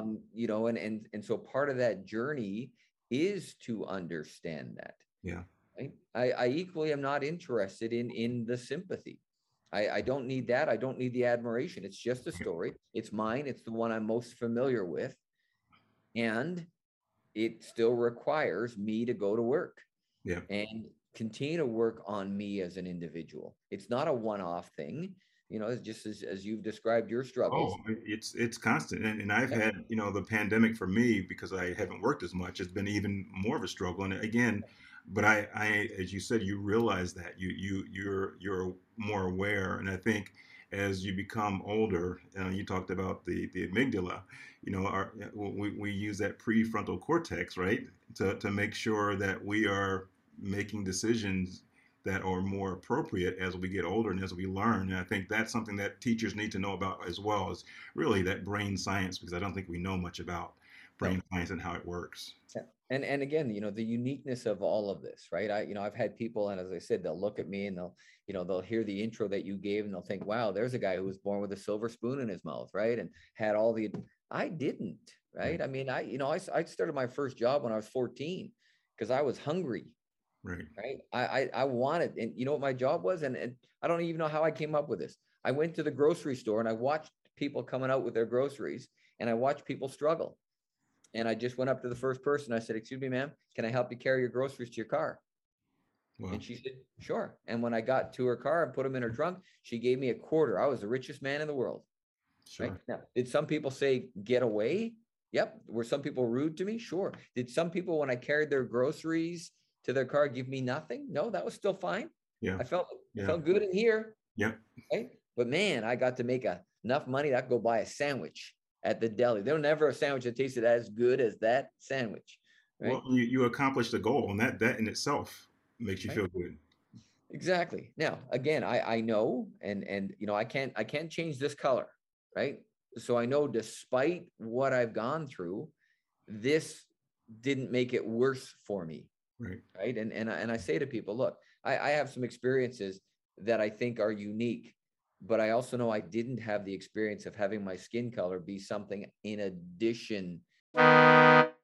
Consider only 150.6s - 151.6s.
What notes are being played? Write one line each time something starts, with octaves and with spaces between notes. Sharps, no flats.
D#3 B3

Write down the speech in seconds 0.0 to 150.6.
Um, you know, and and and so part of that journey is to understand that. Yeah. Right? I, I equally am not interested in in the sympathy. I, I don't need that. I don't need the admiration. It's just a story. It's mine. It's the one I'm most familiar with. And it still requires me to go to work. Yeah. And continue to work on me as an individual. It's not a one-off thing you know, just as, as you've described your struggles. Oh, it's it's constant, and, and I've yeah. had you know the pandemic for me because I haven't worked as much has been even more of a struggle. And again, but I, I as you said, you realize that you you you're you're more aware, and I think as you become older, uh, you talked about the the amygdala. You know, our, we we use that prefrontal cortex, right, to to make sure that we are making decisions that are more appropriate as we get older and as we learn. And I think that's something that teachers need to know about as well as really that brain science, because I don't think we know much about brain science and how it works. Yeah. and and again you know the uniqueness of all of this right i you know i've had people and as i said they'll look at me and they'll you know they'll hear the intro that you gave and they'll think wow there's a guy who was born with a silver spoon in his mouth right and had all the i didn't right mm-hmm. i mean i you know i, I started my first job when i was 14 because i was hungry right right I, I i wanted and you know what my job was and, and i don't even know how i came up with this i went to the grocery store and i watched people coming out with their groceries and i watched people struggle and I just went up to the first person. I said, Excuse me, ma'am, can I help you carry your groceries to your car? Wow. And she said, Sure. And when I got to her car and put them in her trunk, she gave me a quarter. I was the richest man in the world. Sure. Right? Now, did some people say, Get away? Yep. Were some people rude to me? Sure. Did some people, when I carried their groceries to their car, give me nothing? No, that was still fine. Yeah. I felt yeah. felt good in here. Yeah. Right? But man, I got to make a, enough money that I could go buy a sandwich at the deli. There'll never a sandwich that tasted as good as that sandwich. Right? Well, you, you accomplished the goal, and that that in itself makes you right. feel good. Exactly. Now, again, I I know, and and you know, I can't I can't change this color, right? So I know, despite what I've gone through, this didn't make it worse for me. Right. Right. And and and I say to people, look, I, I have some experiences that I think are unique but I also know I didn't have the experience of having my skin color be something in addition